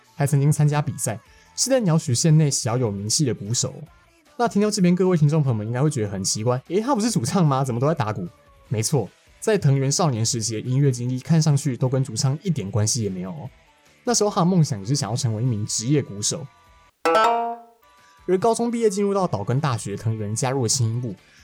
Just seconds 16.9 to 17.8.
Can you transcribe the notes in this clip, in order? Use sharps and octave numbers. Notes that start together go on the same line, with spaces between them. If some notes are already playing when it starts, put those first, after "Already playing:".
E3
A3
A#3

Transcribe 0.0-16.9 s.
还曾经参加比赛，是在鸟取县内小有名气的鼓手。那听到这边，各位听众朋友们应该会觉得很奇怪，诶，他不是主唱吗？怎么都在打鼓？没错，在藤原少年时期的音乐经历，看上去都跟主唱一点关系也没有。那时候他的梦想也是想要成为一名职业鼓手，